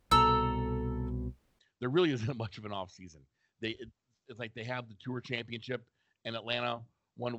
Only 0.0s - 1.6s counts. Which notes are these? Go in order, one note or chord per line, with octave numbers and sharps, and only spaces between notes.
C2 B2 A4 A#5 E6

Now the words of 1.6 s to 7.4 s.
there really isn't much of an off season. They it's like they have the Tour Championship in Atlanta one